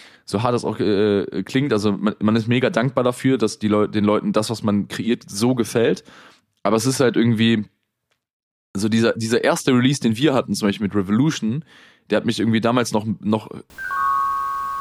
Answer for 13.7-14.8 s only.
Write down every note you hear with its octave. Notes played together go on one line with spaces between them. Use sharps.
G6
F#6
C#6
D#6